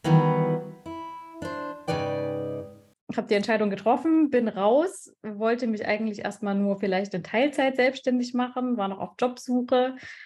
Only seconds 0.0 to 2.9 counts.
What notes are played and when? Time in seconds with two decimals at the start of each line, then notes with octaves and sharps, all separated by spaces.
0.04 D#3 E3 F#3 G3 B3
0.86 E4
1.42 D4 C5
1.87 G#2 C#3 D#4 B4 D5 G5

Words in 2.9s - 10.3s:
habe die Entscheidung getroffen, bin raus, wollte mich eigentlich erstmal nur vielleicht in Teilzeit selbstständig machen, war noch auf Jobsuche,